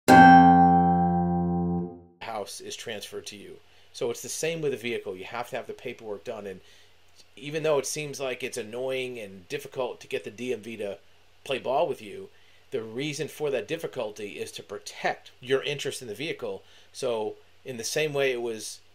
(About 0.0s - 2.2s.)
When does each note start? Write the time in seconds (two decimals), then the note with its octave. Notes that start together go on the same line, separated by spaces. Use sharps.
0.08 F2 G5